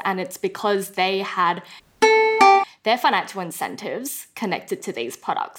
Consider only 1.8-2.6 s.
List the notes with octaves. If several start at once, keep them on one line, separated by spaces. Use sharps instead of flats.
A4
G4